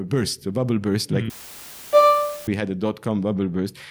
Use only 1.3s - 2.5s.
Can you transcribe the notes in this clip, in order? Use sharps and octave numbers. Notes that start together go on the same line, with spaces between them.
D5